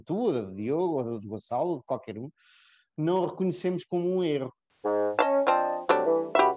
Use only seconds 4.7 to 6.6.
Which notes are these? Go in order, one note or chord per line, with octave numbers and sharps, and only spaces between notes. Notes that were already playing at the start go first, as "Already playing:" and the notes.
G#2
C#4 D#5 F5 A5
F3 C4 D4 D#5 A5
C3 F#3 G3 A3 D4
E3
C#2 F#4 G4 E5 B5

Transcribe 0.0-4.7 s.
tua, da Diogo, ou da do Gonçalo, ou de qualquer um, não o reconhecemos como um erro